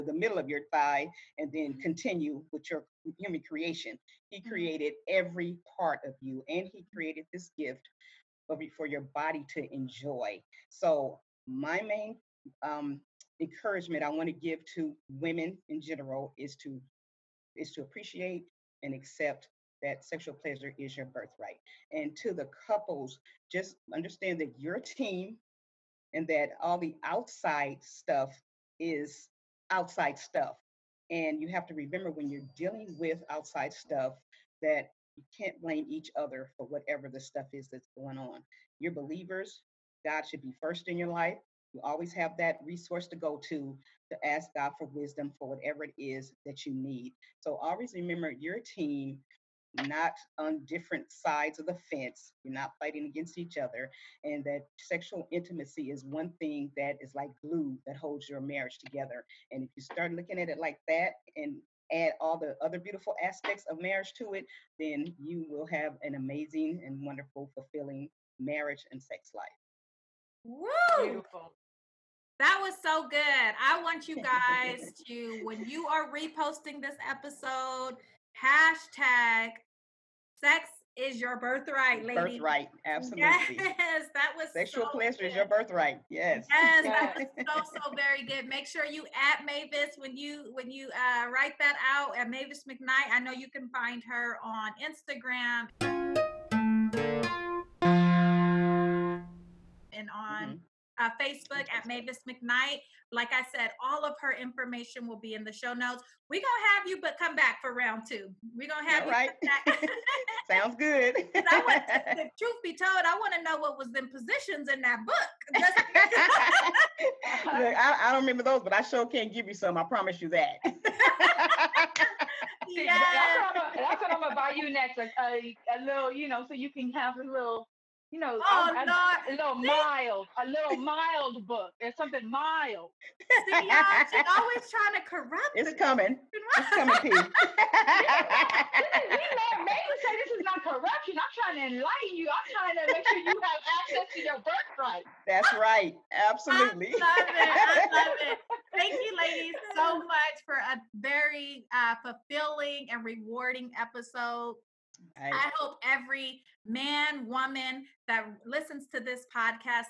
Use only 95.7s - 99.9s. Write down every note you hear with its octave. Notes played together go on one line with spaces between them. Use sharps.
C#4 F4
D#5
A3
D3 A#3
F4
F3 F4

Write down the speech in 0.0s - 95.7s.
the middle of your thigh and then continue with your human creation. He Mhm. created every part of you and he created this gift for your body to enjoy. So my main um, encouragement I want to give to women in general is to is to appreciate and accept that sexual pleasure is your birthright. And to the couples, just understand that you're a team and that all the outside stuff is outside stuff. And you have to remember when you're dealing with outside stuff that you can't blame each other for whatever the stuff is that's going on. You're believers. God should be first in your life. You always have that resource to go to to ask God for wisdom for whatever it is that you need. So always remember you're a team, not on different sides of the fence. You're not fighting against each other. And that sexual intimacy is one thing that is like glue that holds your marriage together. And if you start looking at it like that and add all the other beautiful aspects of marriage to it, then you will have an amazing and wonderful, fulfilling marriage and sex life. Woo! Beautiful. That was so good. I want you guys to, when you are reposting this episode, hashtag sex is your birthright, lady. Birthright, absolutely. Yes, that was Sexual so pleasure is your birthright. Yes. Yes, that was so so very good. Make sure you at Mavis when you when you uh, write that out at Mavis McKnight. I know you can find her on Instagram